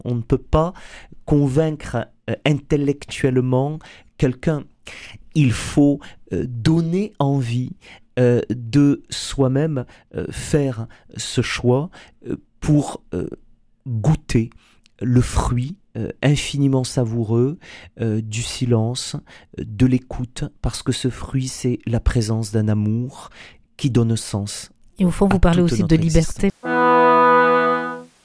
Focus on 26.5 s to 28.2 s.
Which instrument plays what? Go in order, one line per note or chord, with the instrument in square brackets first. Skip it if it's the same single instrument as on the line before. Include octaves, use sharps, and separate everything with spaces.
[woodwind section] E3 B3 [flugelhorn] B4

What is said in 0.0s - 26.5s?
On ne peut pas convaincre euh, intellectuellement quelqu'un. Il faut euh, donner envie euh, de soi-même faire ce choix pour goûter le fruit infiniment savoureux du silence, de l'écoute, parce que ce fruit, c'est la présence d'un amour qui donne sens et au fond, vous parlez aussi de liberté,